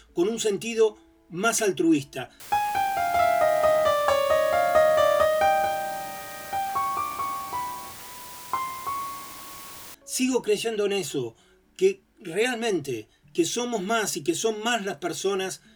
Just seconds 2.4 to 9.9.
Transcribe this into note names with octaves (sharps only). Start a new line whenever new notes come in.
G#5
G5
F5
F5
E5
D#5
D#5
D5
C#5
D#5
F5
D#5
D5
D#5
G5
G5
G5
C#6
D6
C#6
B5
C6
C#6